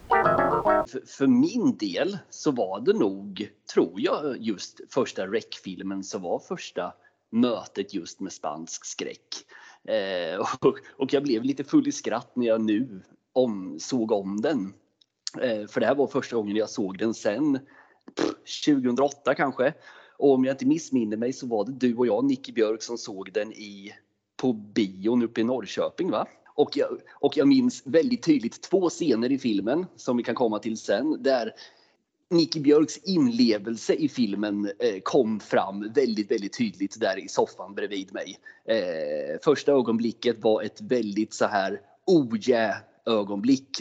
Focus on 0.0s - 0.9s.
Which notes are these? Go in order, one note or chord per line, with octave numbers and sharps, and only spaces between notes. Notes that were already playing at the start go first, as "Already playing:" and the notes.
A3 G4 A#4 F#5
G#1 F2 G#3 D#5 E5
F2 C3 C#4 D4 E5
D3 F3 A#4
G#3 D#4 F#4 E5